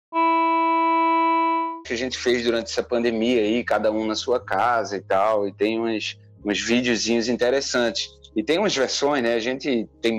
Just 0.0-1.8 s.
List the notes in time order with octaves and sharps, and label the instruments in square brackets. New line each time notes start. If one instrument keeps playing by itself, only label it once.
[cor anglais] E4